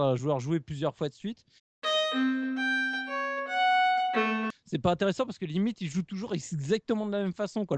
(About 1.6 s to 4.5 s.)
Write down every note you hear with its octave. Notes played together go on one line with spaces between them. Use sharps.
D#5
C4
G5
C#5
F#5
A3